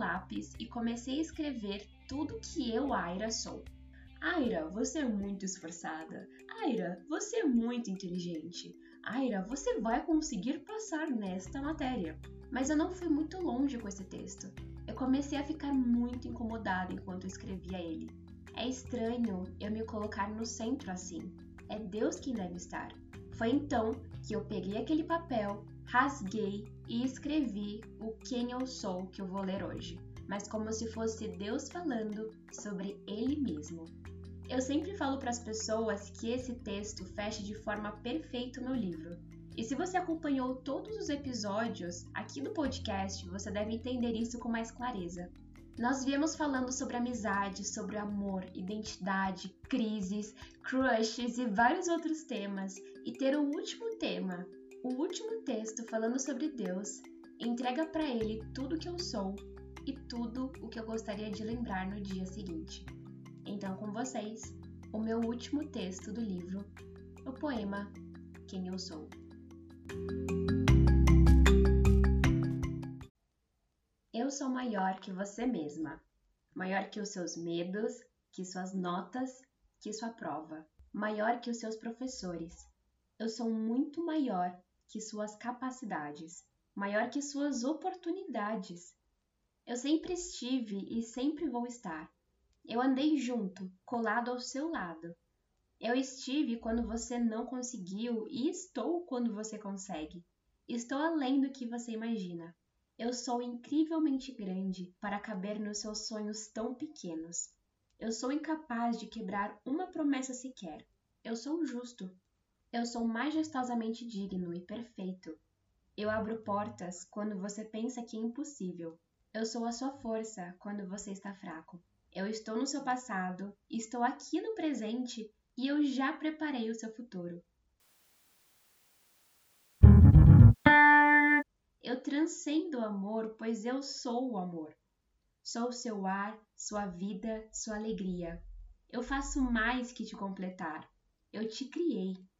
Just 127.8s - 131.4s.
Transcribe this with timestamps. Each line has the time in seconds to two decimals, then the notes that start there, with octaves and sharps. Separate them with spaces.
129.83 D#2 A#2 G3 G#3
130.00 E2 G#2 C#3
130.13 G#1 D2 D#3
130.26 G2 C#3 E3
130.38 A#1 G#2 B2 A#3
130.66 D4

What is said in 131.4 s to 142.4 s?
Eu transcendo o amor, pois eu sou o amor. Sou seu ar, sua vida, sua alegria. Eu faço mais que te completar. Eu te criei.